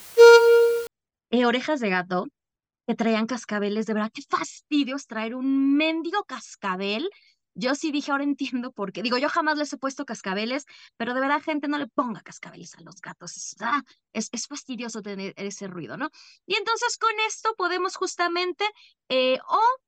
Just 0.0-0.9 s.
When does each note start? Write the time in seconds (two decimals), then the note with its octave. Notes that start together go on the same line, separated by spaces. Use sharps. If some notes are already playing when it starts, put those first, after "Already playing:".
0.18 A#4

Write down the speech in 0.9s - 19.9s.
eh, orejas de gato que traían cascabeles, de verdad, qué fastidios traer un mendigo cascabel. Yo sí dije, ahora entiendo por qué. Digo, yo jamás les he puesto cascabeles, pero de verdad, gente, no le ponga cascabeles a los gatos. Es, ah, es, fastidioso tener ese ruido, ¿no? Y entonces con esto podemos justamente, eh, o